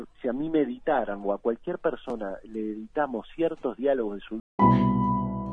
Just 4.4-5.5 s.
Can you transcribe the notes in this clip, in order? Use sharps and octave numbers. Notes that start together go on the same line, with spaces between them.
C2 B2 G3 B5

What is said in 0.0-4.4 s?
si a mí me editaran o a cualquier persona le editamos ciertos diálogos de su